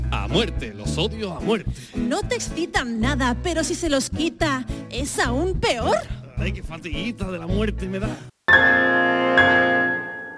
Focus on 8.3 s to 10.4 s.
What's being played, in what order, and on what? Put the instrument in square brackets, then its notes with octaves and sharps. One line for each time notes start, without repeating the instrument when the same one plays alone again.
[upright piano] A6
[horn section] A#2 F3 G#3 C4 [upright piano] G#6
[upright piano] G#6